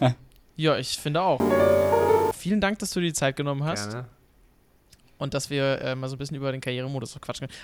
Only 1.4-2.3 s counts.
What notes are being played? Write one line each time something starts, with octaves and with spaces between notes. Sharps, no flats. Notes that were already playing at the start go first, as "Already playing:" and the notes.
Already playing: F#2 D3 G3 A#3
C#5
D5
A#4
G#4
A4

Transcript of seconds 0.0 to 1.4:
Ja, ich finde auch.